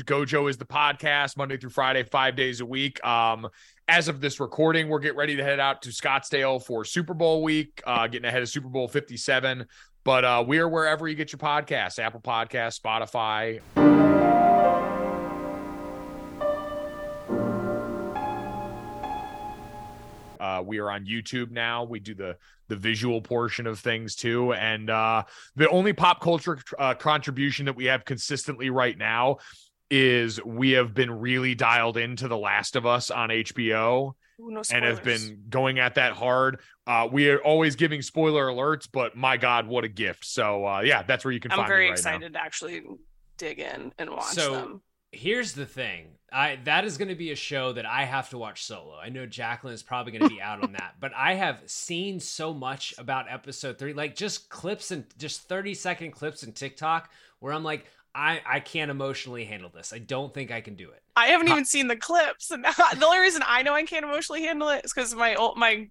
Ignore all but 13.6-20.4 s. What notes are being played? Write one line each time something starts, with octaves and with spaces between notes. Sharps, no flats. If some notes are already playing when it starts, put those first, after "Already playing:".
F2 D3 G3 A#3 D4
D#4
F4
F4
D5
C5
D5
A#1 G#2 G3 A#3 F4
G#5
G#5